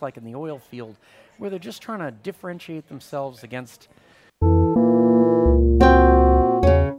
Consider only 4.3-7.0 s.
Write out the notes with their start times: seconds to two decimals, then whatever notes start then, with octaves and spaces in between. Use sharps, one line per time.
4.42 F2 E3 A4
4.76 A#2 E3 A#3
5.46 C#2
5.81 C4 F#4 G5
6.63 E2 C#3 C#4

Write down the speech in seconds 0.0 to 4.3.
like in the oil field, where they're just trying to differentiate themselves against